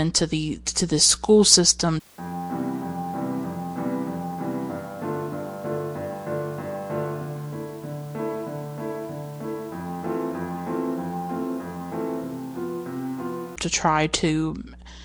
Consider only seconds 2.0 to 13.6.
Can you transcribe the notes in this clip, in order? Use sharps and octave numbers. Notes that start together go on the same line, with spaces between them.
F2
C3 E3 G3 B3
F2
C3 E3 G3 B3
F2
C3 E3 G3 B3
F2
C3 E3 G3 B3
G2
D3 A3 D4 F4
G2
D3 A3 D4 F4
G2
D3 A3 D4 F4
G2
D3 A3 D4 F4
D3
A3 E4
D3
A3 E4
D3
A3 E4
D3
A3 E4
F2
E3 A3 C4 F4
F2
E3 A3 C4 F4
F2
E3 A3 C4 F4
F2
E3 A3 C4 F4
C3
F3 B3 F4
C3
F3 B3 F4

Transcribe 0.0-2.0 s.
into the to the school system